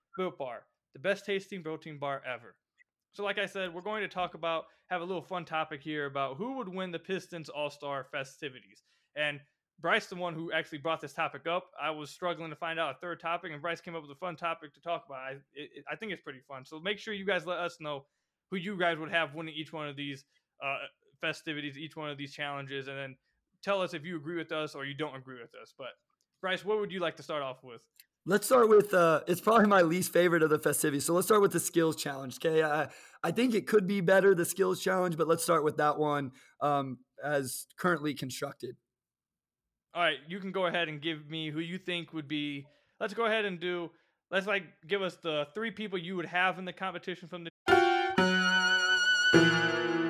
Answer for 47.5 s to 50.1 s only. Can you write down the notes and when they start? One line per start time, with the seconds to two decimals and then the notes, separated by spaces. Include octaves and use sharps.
47.68 F4 F#4 G5
48.18 F#3 F#6
49.33 A#2 E3 F3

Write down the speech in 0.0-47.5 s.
Built Bar, the best tasting protein bar ever. So, like I said, we're going to talk about, have a little fun topic here about who would win the Pistons All Star festivities. And Bryce, the one who actually brought this topic up, I was struggling to find out a third topic, and Bryce came up with a fun topic to talk about. I, it, I think it's pretty fun. So, make sure you guys let us know who you guys would have winning each one of these uh, festivities, each one of these challenges, and then tell us if you agree with us or you don't agree with us. But, Bryce, what would you like to start off with? Let's start with uh, it's probably my least favorite of the festivities. So let's start with the skills challenge. Okay, I, I think it could be better the skills challenge, but let's start with that one um, as currently constructed. All right, you can go ahead and give me who you think would be. Let's go ahead and do. Let's like give us the three people you would have in the competition from the